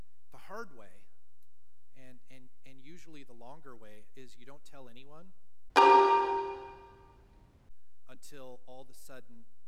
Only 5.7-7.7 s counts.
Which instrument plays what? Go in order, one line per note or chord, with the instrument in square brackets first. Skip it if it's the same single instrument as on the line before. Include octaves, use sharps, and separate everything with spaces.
[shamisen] F3 G4 A#5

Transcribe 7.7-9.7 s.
until all of a sudden